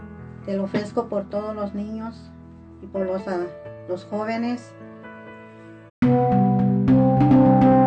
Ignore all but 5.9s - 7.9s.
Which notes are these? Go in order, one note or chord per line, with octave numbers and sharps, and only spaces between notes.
C3 B3
G3
G3
C3 C4
C3 D4
C4
G3
C4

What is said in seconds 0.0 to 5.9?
te lo ofrezco por todos los niños y por los, ah, los jóvenes.